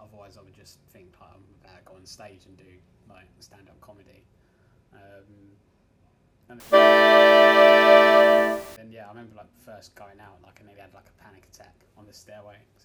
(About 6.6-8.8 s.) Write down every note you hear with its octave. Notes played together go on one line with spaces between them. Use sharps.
A3 E4 G4 D5